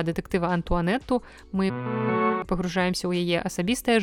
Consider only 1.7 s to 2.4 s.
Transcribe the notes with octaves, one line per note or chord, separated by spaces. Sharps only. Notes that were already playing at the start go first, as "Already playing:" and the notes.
Already playing: B2
A3
F#3 C#5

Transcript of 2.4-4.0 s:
пагружаемся ў яе асабістае